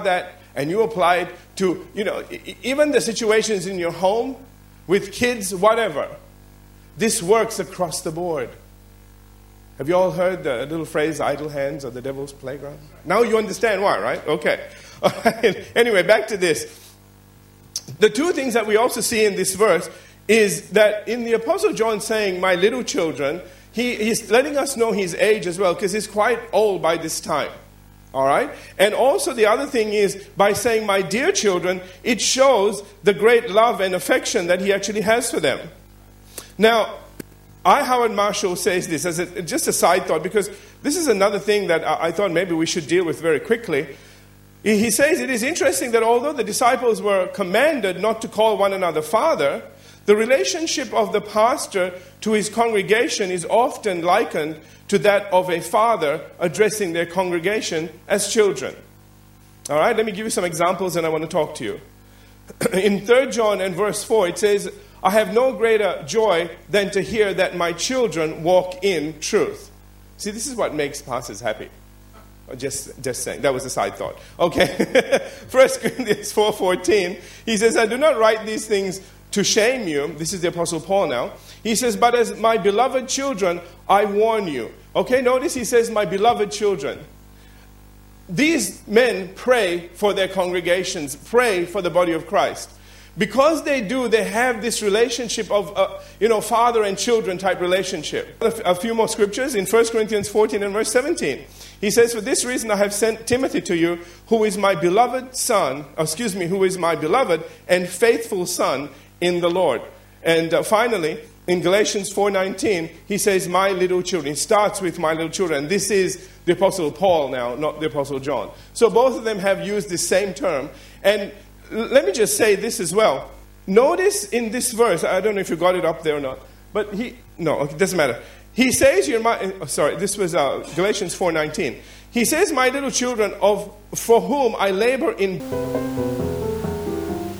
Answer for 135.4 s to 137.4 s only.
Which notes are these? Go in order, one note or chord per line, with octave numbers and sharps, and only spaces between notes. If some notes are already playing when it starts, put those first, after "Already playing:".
Already playing: C4
C3 B4
B4
C4 C5
B2 B4
E2
A3 A4
E2
E3 G4
G2 F4